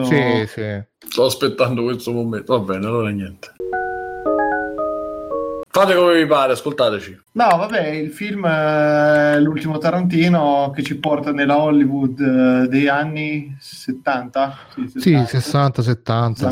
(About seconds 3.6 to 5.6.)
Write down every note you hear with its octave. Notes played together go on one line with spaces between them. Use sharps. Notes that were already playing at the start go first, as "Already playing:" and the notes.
Already playing: F#4 A#4
F#5 F#6
D#4 G#4 C#5 D#5 D#6
G#5 G#6
F#5 F#6
D#5 D#6
D#4 A#4 C#5 C#6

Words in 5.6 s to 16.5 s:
Fate come vi pare, ascoltateci. No, vabbè, il film è l'ultimo Tarantino che ci porta nella Hollywood eh, dei anni 70. Sì, 60, 70.